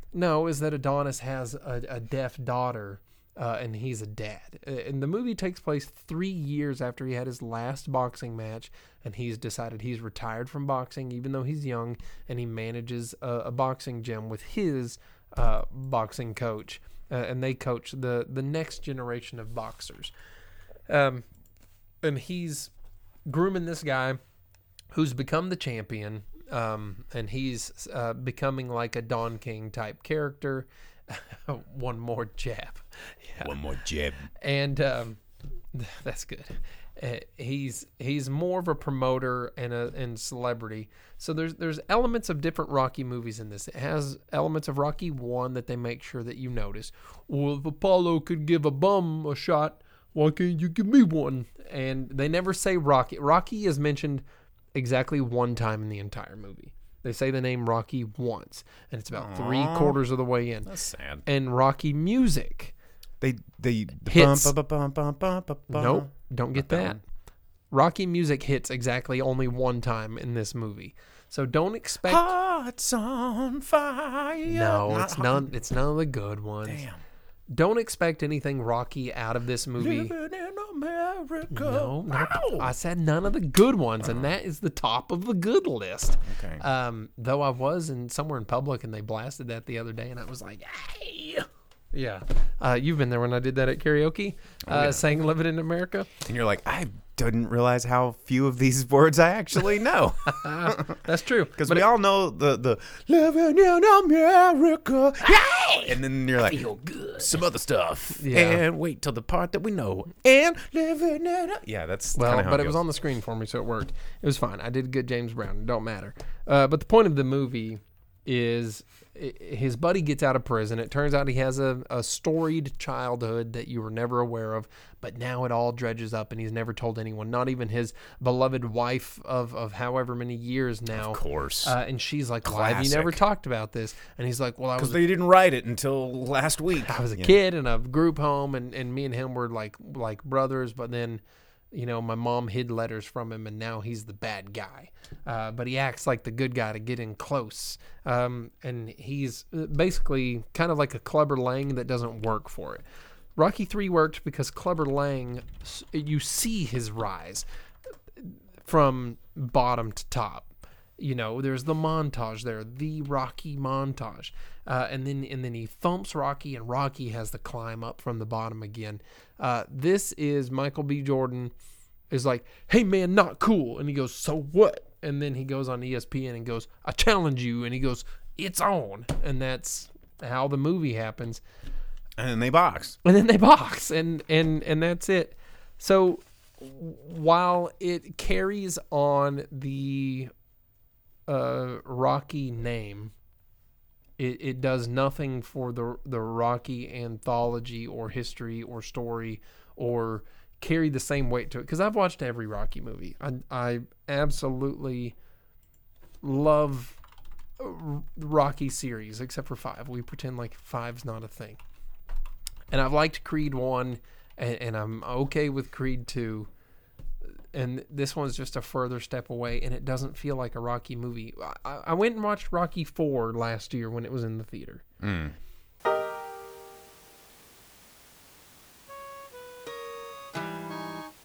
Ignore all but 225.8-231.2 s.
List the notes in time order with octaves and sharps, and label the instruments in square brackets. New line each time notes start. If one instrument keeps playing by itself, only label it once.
[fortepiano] G4 A#4 D#5
[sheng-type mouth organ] C#5
B4
[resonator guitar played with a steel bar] A#4 [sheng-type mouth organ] C#5 D#6
[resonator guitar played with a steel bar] G#2 E3 G3
[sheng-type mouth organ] D#4 G#5 C#6